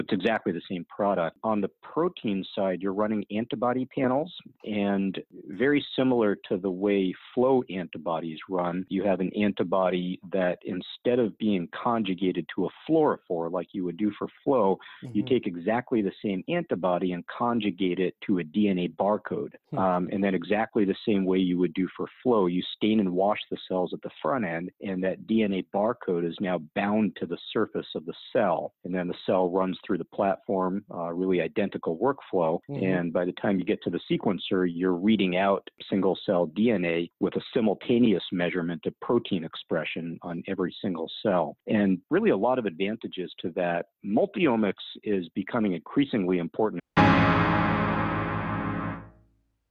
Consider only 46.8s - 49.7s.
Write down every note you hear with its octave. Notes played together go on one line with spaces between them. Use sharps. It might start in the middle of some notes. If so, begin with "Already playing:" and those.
A1 F2 G#2 C#4 G#5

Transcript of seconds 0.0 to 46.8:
it's exactly the same product. On the protein side, you're running antibody panels, and very similar to the way flow antibodies run, you have an antibody that instead of being conjugated to a fluorophore like you would do for flow, mm-hmm. you take exactly the same same antibody and conjugate it to a DNA barcode. Hmm. Um, and then, exactly the same way you would do for flow, you stain and wash the cells at the front end, and that DNA barcode is now bound to the surface of the cell. And then the cell runs through the platform, uh, really identical workflow. Mm-hmm. And by the time you get to the sequencer, you're reading out single cell DNA with a simultaneous measurement of protein expression on every single cell. And really, a lot of advantages to that. Multiomics is becoming increasingly important